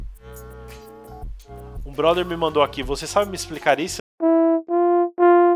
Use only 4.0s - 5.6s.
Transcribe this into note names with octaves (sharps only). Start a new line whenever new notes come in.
E4
F4
F4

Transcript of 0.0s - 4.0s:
Um brother me mandou aqui. Você sabe me explicar isso?